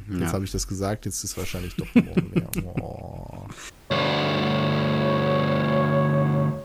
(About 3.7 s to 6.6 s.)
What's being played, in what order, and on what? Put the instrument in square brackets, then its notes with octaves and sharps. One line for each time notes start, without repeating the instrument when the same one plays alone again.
[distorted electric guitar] D2 G2 [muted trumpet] C#5